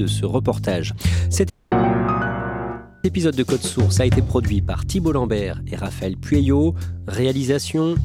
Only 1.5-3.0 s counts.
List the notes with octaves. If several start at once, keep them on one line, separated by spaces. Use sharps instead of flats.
C2 A#2 F#3 F#5
G5
D#6
F#6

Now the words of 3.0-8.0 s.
épisode de Code Source a été produit par Thibault Lambert et Raphaël Pueyo. Réalisation